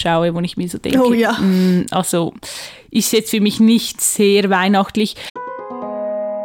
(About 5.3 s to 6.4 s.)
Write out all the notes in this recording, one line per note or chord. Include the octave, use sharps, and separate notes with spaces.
B4
C5
G#4
B3
G#3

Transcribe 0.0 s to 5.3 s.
schaue, wo ich mir so denke, oh, ja. mh, mm, also ist jetzt für mich nicht sehr weihnachtlich.